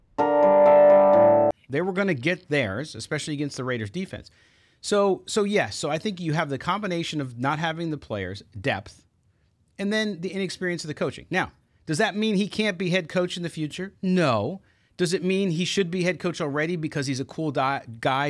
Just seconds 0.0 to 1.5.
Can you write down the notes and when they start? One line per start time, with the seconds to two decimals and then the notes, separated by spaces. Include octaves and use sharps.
0.18 D3 A#4
0.43 G3
0.66 D3 E5
0.90 G3
1.13 A2